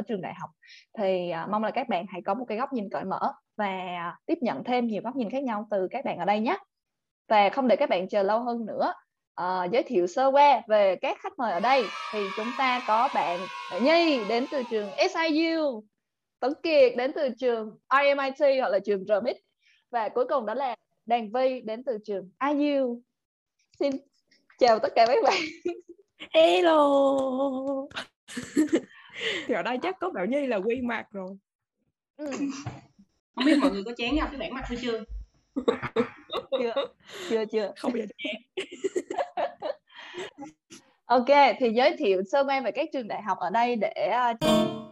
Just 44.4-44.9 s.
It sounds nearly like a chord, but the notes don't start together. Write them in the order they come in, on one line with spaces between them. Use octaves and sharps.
D#4 A3 F4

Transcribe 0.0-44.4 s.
trường đại học. Thì à, mong là các bạn hãy có một cái góc nhìn cởi mở và tiếp nhận thêm nhiều góc nhìn khác nhau từ các bạn ở đây nhé. Và không để các bạn chờ lâu hơn nữa uh, giới thiệu sơ qua về các khách mời ở đây. Thì chúng ta có bạn Nhi đến từ trường SIU Tấn Kiệt đến từ trường RMIT hoặc là trường RMIT và cuối cùng đó là Đàn Vi đến từ trường IU xin chào tất cả các bạn. Hello. Thì ở đây chắc có Bảo Nhi là quen mặt rồi. Ừ. không biết mọi người có chán nhau cái bản mặt hay chưa chưa chưa chưa. Không bao giờ Ok, thì giới thiệu sơ qua về các trường đại học ở đây để uh,